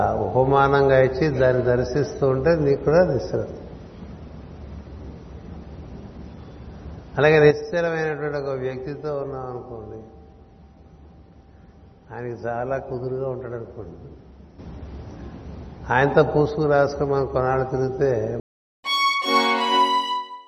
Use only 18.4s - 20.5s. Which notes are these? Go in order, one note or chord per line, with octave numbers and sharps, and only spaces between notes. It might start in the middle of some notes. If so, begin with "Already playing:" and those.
C#6
A#3 C#4 F#4 C#6
B5